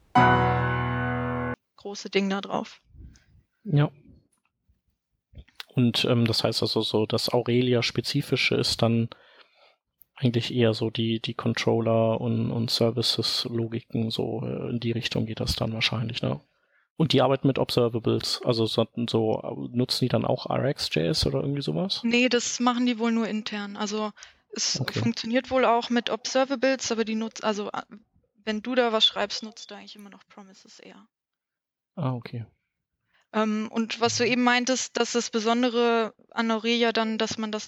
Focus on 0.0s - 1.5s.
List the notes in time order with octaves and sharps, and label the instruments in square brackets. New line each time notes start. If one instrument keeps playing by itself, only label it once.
[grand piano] E2 B2 F#3 F#5 B5